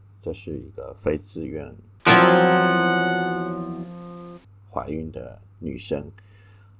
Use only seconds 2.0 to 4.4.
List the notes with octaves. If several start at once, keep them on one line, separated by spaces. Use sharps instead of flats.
E2 F3 F#3 C4 F4 A#4 F#5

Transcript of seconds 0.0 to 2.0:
就是一个非自愿